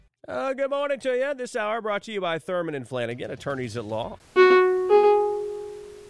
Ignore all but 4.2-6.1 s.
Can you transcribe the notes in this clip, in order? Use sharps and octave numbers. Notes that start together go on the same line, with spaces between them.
F#4
G#4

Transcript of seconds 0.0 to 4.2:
Uh, good morning to you. This hour brought to you by Thurman and Flanagan, attorneys at law,